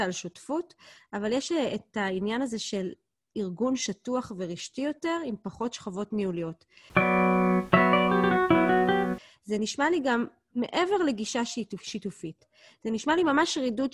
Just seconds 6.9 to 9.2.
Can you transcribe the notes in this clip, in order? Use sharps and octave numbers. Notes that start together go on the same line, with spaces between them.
F#3 B3 D5
F#3 B3 E5
D5
G4
G4
F#4
F#3 B3 E4
F#4
G4